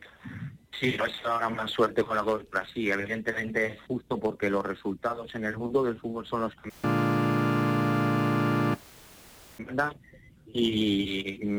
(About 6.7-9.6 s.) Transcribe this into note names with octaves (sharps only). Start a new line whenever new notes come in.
A#2 D3 G#3 D4 F4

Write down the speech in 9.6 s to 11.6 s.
mandan y